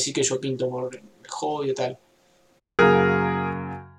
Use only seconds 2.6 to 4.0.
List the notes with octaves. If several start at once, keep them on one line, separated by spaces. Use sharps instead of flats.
F#2 C#3 F#3 A#3 G#4 A#4